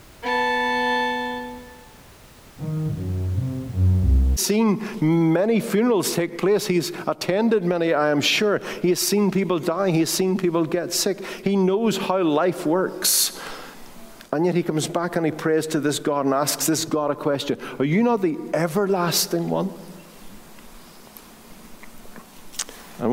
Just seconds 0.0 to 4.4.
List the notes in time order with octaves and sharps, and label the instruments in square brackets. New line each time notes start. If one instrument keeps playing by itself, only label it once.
[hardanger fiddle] B3 A5
[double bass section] D#3
F#2
C3
F#2
C2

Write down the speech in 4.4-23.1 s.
seen many funerals take place. He's attended many, I am sure. He has seen people die. He has seen people get sick. He knows how life works. And yet he comes back and he prays to this God and asks this God a question Are you not the everlasting one? And